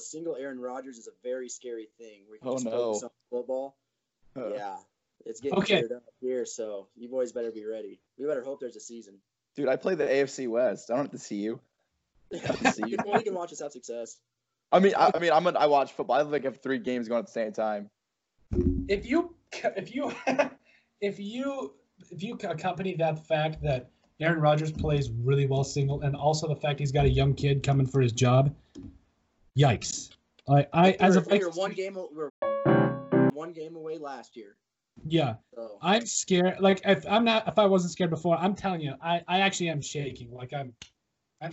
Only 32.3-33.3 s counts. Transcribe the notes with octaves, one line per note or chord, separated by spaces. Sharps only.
C#5
D2 C3 E3 G3 C4 C#5
C3 E3 G3 C4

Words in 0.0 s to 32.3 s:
single Aaron Rodgers is a very scary thing. Where you oh just no! Focus on football. Uh, yeah, it's getting okay. up here, so you boys better be ready. We better hope there's a season. Dude, I play the AFC West. I don't have to see you. To see you. you can watch us have success. I mean, I, I mean, I'm a, I watch football. I like have three games going at the same time. If you, if you, if you, if you accompany that fact that Aaron Rodgers plays really well single, and also the fact he's got a young kid coming for his job. Yikes! I, I as a we were one game we were